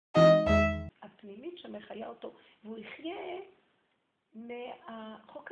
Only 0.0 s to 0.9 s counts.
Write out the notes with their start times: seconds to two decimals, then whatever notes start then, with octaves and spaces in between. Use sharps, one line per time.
0.15 C3 E3 G#3 D#4 F#4 D#5
0.46 E2 D#3 G#3 E5